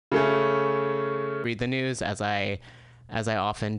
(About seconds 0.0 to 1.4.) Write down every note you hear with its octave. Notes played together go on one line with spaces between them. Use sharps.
C#3 A3 C#4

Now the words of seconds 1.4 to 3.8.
read the news, as I, as I often